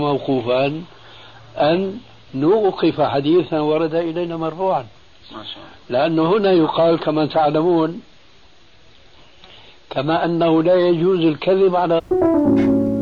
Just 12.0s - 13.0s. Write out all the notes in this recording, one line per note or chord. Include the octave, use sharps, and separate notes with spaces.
F#4
E4
D4
A2 F#3 C#4
C#4